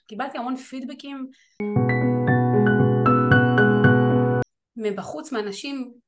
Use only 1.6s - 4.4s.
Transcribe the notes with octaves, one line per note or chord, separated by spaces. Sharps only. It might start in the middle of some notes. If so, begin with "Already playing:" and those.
Already playing: G#3 C#7
B2
B6
B3
B2 A6
G#3
F#6
B2
B3 E6
B2 F#6
G#3 F#6
B2 F#6
B3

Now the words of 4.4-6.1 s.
מבחוץ מאנשים